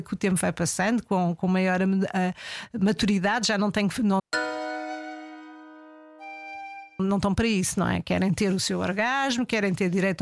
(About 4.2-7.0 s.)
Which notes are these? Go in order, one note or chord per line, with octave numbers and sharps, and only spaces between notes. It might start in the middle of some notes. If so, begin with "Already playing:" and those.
D#4 B4 F#5 F6 F#6 A6
G5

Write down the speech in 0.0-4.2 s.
que o tempo vai passando, com, com maior a, maturidade, já não, têm, não,